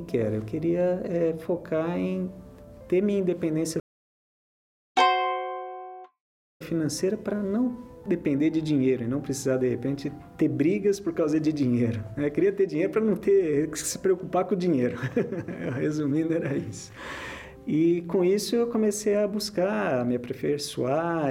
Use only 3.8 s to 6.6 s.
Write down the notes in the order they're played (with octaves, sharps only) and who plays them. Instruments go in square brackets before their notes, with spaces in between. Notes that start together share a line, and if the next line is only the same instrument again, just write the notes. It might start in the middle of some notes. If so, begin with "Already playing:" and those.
[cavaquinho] F#4 C5 C6